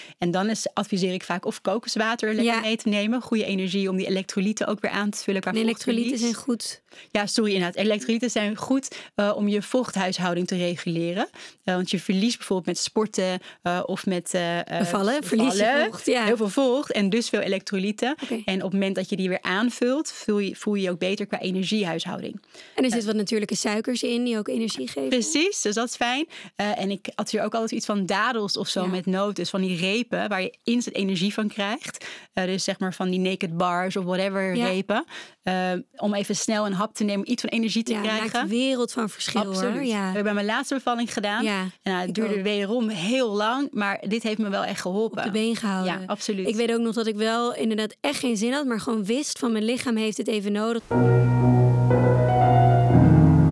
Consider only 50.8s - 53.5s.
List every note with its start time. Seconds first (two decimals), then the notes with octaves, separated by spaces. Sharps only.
50.91 B1 B2 A#4
51.40 B1 B2
51.90 B1 B2 B4
52.03 B4
52.15 D#5
52.28 F#5
52.41 B1 B2 F5
52.90 F1 F2 D#3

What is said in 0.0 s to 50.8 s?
En dan is, adviseer ik vaak of kokoswater lekker Ja. mee te nemen. Goede energie om die elektrolyten ook weer aan te vullen. Qua En elektrolyten zijn goed. Ja, sorry inderdaad. Elektrolyten zijn goed eh, om je vochthuishouding te reguleren. Eh, want je verliest bijvoorbeeld met sporten eh, of met Bevallen, verlies je vocht, ja. Heel veel vocht en dus veel elektrolyten. En op het moment dat je die weer aanvult, voel je voel je je ook beter qua energiehuishouding. En er zit wat natuurlijke suikers in die ook energie geven. Precies, dus dat is fijn. Eh, en ik had hier ook altijd iets van dadels of zo Ja. met noten. Dus van die repen waar je instant energie van krijgt. Eh, dus zeg maar van die naked bars of whatever Ja. repen. Eh, om even snel een hap te nemen, iets van energie te ja, krijgen. maakt een wereld van verschil Absoluut. hoor. Ja. We hebben mijn laatste bevalling gedaan. Ja, en nou, het ik duurde ook. wederom heel lang, maar dit heeft me wel echt geholpen. op de been gehouden. Ja, absoluut. Ik weet ook nog dat ik wel inderdaad echt geen zin had, maar gewoon wist van mijn lichaam heeft het even nodig.